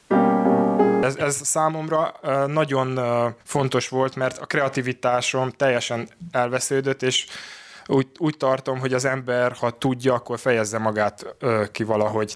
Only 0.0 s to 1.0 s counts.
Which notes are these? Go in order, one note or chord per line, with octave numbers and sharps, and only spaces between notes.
B2 G3 A#3 C#4 G4
B2 G3 A#3 C#4
A#2 G3 A#3 C#4 G#4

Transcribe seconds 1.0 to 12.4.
Ez, ez számomra nagyon fontos volt, mert a kreativitásom teljesen elvesződött, és úgy, úgy tartom, hogy az ember, ha tudja, akkor fejezze magát ö, ki valahogy.